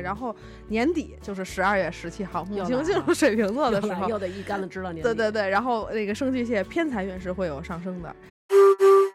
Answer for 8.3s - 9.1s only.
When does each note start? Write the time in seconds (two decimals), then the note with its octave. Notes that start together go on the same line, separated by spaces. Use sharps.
8.52 G4
8.80 G4